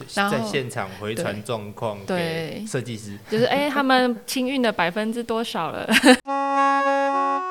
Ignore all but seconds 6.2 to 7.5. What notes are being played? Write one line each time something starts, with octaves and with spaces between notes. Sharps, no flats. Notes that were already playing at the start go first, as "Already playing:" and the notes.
C#4
C#5
C#4
F#4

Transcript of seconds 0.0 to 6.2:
然后在现场回传状况给对设计师。就是哎、他们清运的百分之多少了，